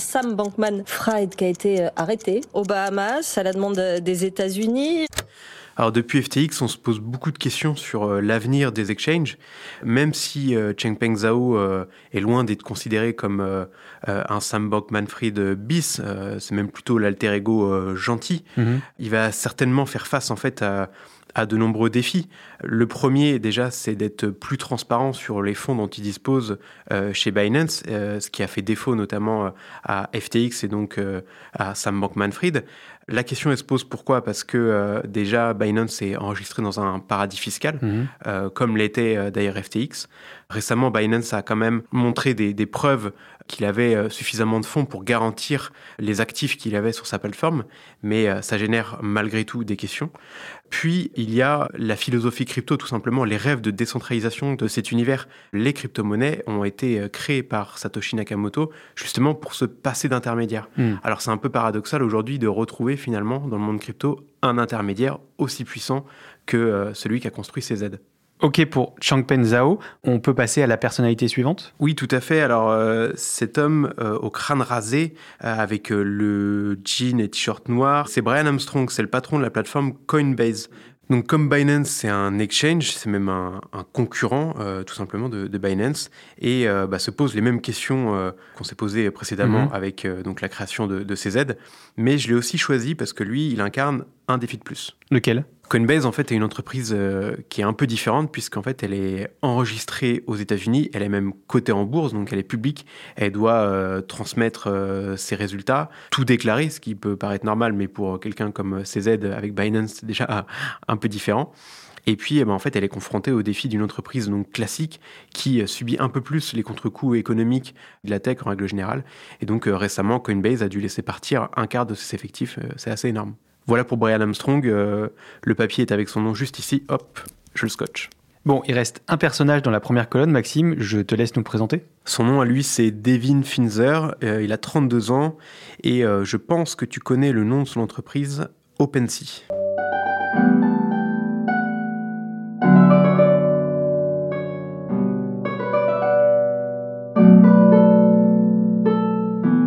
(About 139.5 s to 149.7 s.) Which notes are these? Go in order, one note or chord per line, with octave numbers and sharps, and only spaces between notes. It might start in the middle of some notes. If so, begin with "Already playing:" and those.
Already playing: G2 D5
F#5
G5
G5
G5
A2 E3 G3 B3 F#5
A5
G5
F#5
F#2 D3 F#3 B3 F#5
E5
D5
C#5
D5
C#5
B2 G3 B3
C#5
B4
D5
E5
F#5
B2 F#3 A3 D5
B4
A4
A4
E3 B3